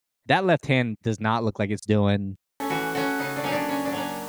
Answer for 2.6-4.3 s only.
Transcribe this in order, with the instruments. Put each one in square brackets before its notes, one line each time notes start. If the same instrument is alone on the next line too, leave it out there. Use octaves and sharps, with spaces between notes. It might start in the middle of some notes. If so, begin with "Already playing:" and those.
Already playing: [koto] A3 C#4
E3 F#4
A3 C#4 F#4
C#3 D#4
D4
F#3 A#3 C#4 D#4
D4
C#3 C#4
D4
F#3 A#3 C#4